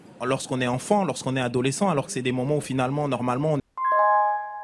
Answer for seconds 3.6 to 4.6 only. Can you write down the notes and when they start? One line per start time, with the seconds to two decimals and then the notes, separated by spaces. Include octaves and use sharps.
3.78 C6
3.85 G#6
3.92 D#5
3.99 G#5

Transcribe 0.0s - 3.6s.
lorsqu'on est enfant, lorsqu'on est adolescent, alors que c'est des moments où finalement, normalement, on